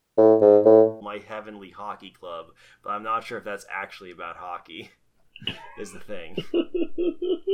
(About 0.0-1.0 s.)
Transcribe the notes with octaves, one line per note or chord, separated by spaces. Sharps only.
A2
G#2
A2